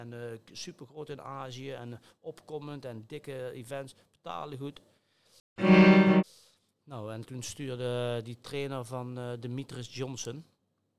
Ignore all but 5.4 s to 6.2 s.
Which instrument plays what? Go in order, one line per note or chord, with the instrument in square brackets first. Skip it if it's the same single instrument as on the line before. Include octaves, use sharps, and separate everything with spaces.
[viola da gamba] D#3 F#3 G3